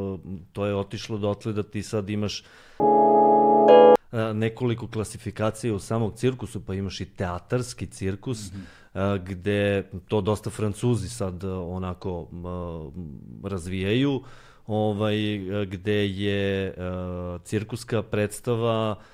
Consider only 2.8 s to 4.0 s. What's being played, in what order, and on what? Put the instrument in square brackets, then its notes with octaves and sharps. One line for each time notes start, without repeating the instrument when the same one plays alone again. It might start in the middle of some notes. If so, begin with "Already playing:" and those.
Already playing: [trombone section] C#3 E3 A3 D4 G#4
[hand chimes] B4 D5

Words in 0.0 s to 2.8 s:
to je otišlo dotle da ti sad imaš